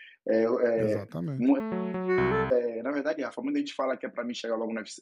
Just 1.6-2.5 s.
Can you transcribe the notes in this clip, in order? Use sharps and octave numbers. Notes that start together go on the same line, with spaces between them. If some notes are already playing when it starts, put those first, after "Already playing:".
Already playing: A3
F#3
F#3
F#4
C2
A4